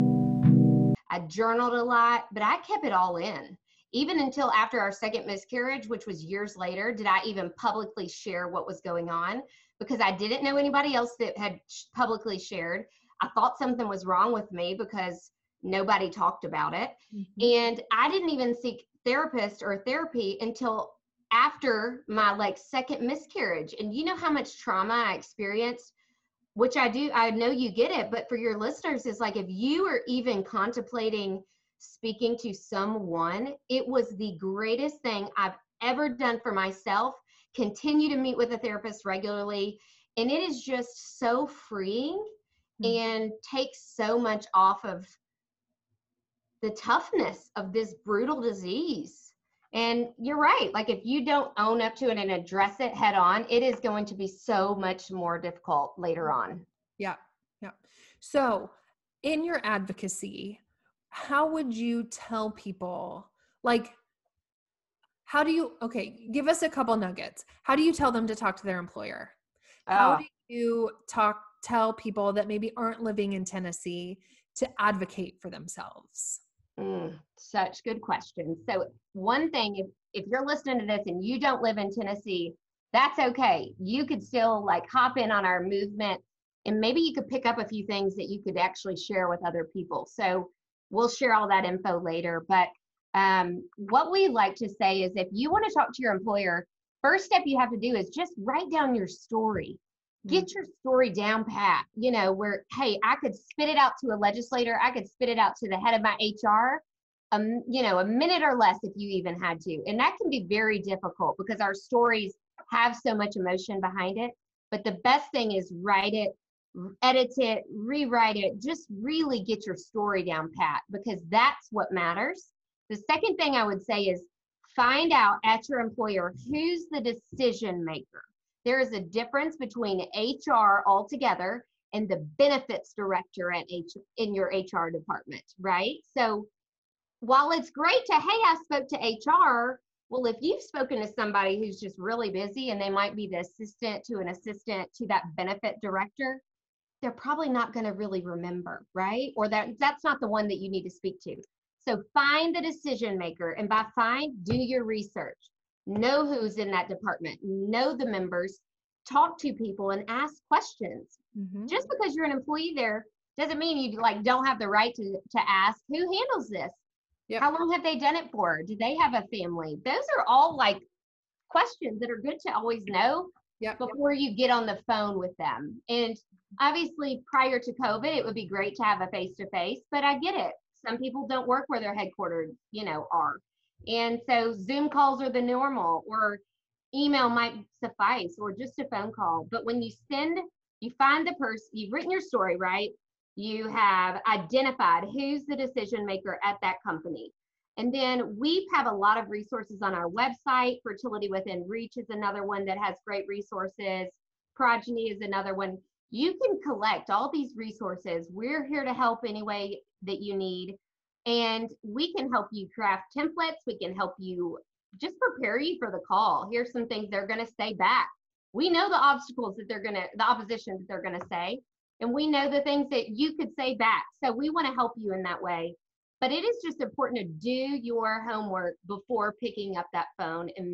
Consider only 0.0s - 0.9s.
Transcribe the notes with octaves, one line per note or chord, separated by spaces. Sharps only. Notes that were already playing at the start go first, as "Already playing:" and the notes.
Already playing: C3 D#3 G3 B3
C3 D#3 G3 B3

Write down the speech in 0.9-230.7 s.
I journaled a lot, but I kept it all in. Even until after our second miscarriage, which was years later, did I even publicly share what was going on because I didn't know anybody else that had publicly shared. I thought something was wrong with me because nobody talked about it. Mm-hmm. And I didn't even seek therapist or therapy until after my like second miscarriage and you know how much trauma i experienced which i do i know you get it but for your listeners is like if you are even contemplating speaking to someone it was the greatest thing i've ever done for myself continue to meet with a therapist regularly. And it is just so freeing mm-hmm. and takes so much off of the toughness of this brutal disease. And you're right. Like if you don't own up to it and address it head on, it is going to be so much more difficult later on. Yeah. Yeah. So, in your advocacy, how would you tell people like how do you okay, give us a couple nuggets. How do you tell them to talk to their employer? How oh. do you talk tell people that maybe aren't living in Tennessee to advocate for themselves? Mm, such good questions. So, one thing, if, if you're listening to this and you don't live in Tennessee, that's okay. You could still like hop in on our movement and maybe you could pick up a few things that you could actually share with other people. So, we'll share all that info later. But um, what we like to say is if you want to talk to your employer, first step you have to do is just write down your story get mm-hmm. your story down pat you know where hey i could spit it out to a legislator i could spit it out to the head of my hr um, you know a minute or less if you even had to and that can be very difficult because our stories have so much emotion behind it but the best thing is write it edit it rewrite it just really get your story down pat because that's what matters the second thing i would say is find out at your employer who's the decision maker there is a difference between HR altogether and the benefits director at H in your HR department, right? So while it's great to, hey, I spoke to HR, well, if you've spoken to somebody who's just really busy and they might be the assistant to an assistant to that benefit director, they're probably not going to really remember, right? Or that that's not the one that you need to speak to. So find the decision maker and by find, do your research know who's in that department, know the members, talk to people and ask questions. Mm-hmm. Just because you're an employee there doesn't mean you like don't have the right to to ask who handles this. Yep. How long have they done it for? Do they have a family? Those are all like questions that are good to always know yep. before you get on the phone with them. And obviously, prior to COVID, it would be great to have a face to face, but I get it. Some people don't work where their headquarters, you know, are. And so Zoom calls are the normal, or email might suffice, or just a phone call. But when you send, you find the person, you've written your story, right? You have identified who's the decision maker at that company. And then we have a lot of resources on our website. Fertility Within Reach is another one that has great resources. Progyny is another one. You can collect all these resources. We're here to help any way that you need. And we can help you craft templates. We can help you just prepare you for the call. Here's some things they're going to say back. We know the obstacles that they're going to, the opposition that they're going to say, and we know the things that you could say back. So we want to help you in that way. But it is just important to do your homework before picking up that phone and